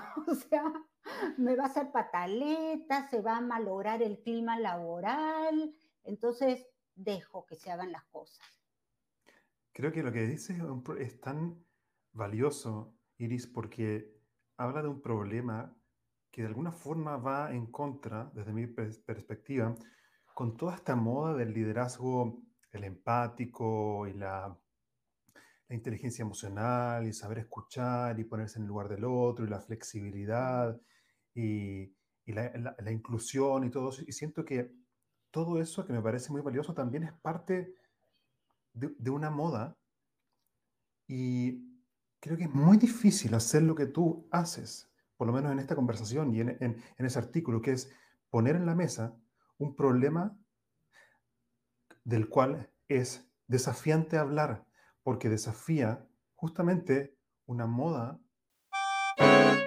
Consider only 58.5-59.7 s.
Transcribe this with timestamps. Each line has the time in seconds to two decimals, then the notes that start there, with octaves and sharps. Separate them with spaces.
58.73 G5 D6
59.20 D3 G#3 B3 C4 E4 C#5 G5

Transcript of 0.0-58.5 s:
o sea, me va a hacer pataleta, se va a malograr el clima laboral. Entonces, dejo que se hagan las cosas. Creo que lo que dices es tan valioso, Iris, porque habla de un problema que de alguna forma va en contra, desde mi perspectiva, con toda esta moda del liderazgo el empático y la, inteligencia emocional y saber escuchar y ponerse en el lugar del otro y la flexibilidad y, la, inclusión y todo eso. Y siento que todo eso que me parece muy valioso también es parte de, una moda y creo que es muy difícil hacer lo que tú haces, por lo menos en esta conversación y en ese artículo, que es poner en la mesa un problema del cual es desafiante hablar, porque desafía justamente una moda